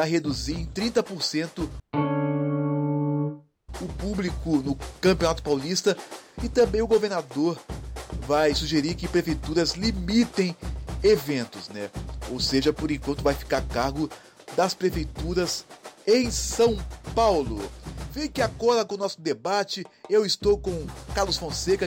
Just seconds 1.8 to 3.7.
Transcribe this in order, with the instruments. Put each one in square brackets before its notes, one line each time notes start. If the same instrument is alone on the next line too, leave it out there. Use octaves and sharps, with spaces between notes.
[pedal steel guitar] D3 C#4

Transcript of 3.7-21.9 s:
o público no Campeonato Paulista e também o governador vai sugerir que prefeituras limitem eventos, né? Ou seja, por enquanto vai ficar a cargo das prefeituras em São Paulo. Fique agora com o nosso debate. Eu estou com Carlos Fonseca,